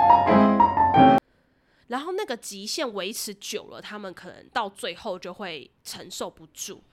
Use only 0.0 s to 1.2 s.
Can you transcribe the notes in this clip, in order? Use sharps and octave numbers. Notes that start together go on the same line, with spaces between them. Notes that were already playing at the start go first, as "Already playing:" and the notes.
Already playing: F5 G#5 A5
A#5
G#3 C4 E4 G#4 C6
A#5
A5
C3 E3 A3 C#4 G5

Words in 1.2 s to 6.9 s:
然后那个极限维持久了，他们可能到最后就会承受不住。